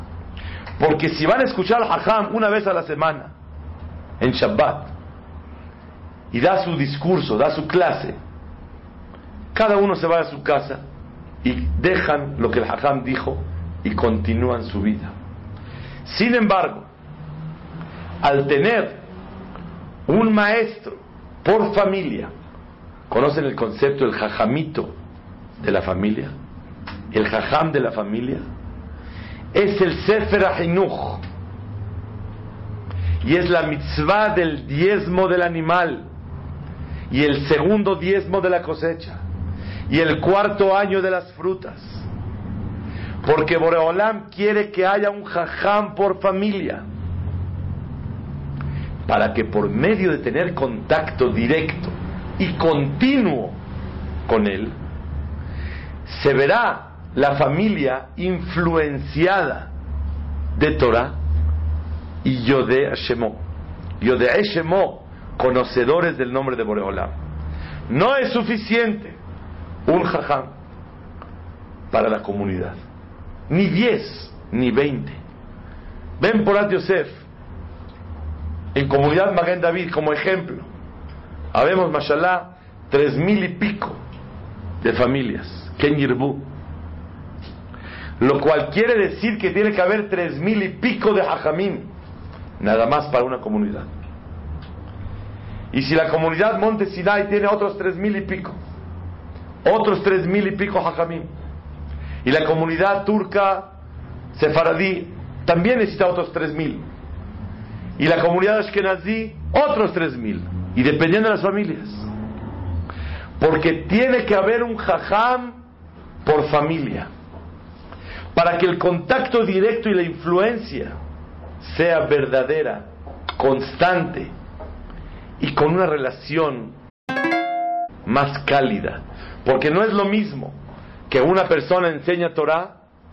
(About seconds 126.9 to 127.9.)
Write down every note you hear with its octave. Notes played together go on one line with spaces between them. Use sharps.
C4
C#5
E4
F5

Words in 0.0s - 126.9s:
Porque si van a escuchar al hajam una vez a la semana, en Shabbat, y da su discurso, da su clase, cada uno se va a su casa y dejan lo que el hajam dijo y continúan su vida. Sin embargo, al tener un maestro por familia, ¿conocen el concepto del jajamito de la familia? El jajam de la familia es el Sefer Ahinuch y es la mitzvah del diezmo del animal y el segundo diezmo de la cosecha y el cuarto año de las frutas. Porque Boreolam quiere que haya un jajam por familia. Para que por medio de tener contacto directo y continuo con él, se verá la familia influenciada de Torah y Yode Shemo. Yode Shemo, conocedores del nombre de Boreolam. No es suficiente un jajam para la comunidad. Ni diez, ni veinte. Ven por At Yosef, en comunidad Maguen David, como ejemplo. Habemos, mashallah, tres mil y pico de familias. Ken Yirbu. Lo cual quiere decir que tiene que haber tres mil y pico de hajamim. Nada más para una comunidad. Y si la comunidad Monte Sinai tiene otros tres mil y pico, otros tres mil y pico hajamim. Y la comunidad turca sefaradí también necesita otros tres mil. Y la comunidad ashkenazí otros tres mil. Y dependiendo de las familias. Porque tiene que haber un jajam por familia. Para que el contacto directo y la influencia sea verdadera, constante y con una relación